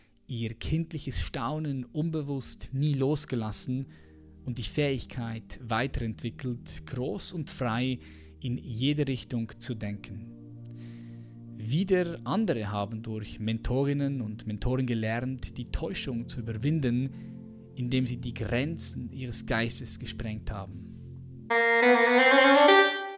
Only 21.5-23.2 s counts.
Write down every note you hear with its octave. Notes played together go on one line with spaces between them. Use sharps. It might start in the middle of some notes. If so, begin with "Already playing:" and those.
Already playing: A#3
B3
A#3
B3
C4
C#4
C4
C#4
D4
G4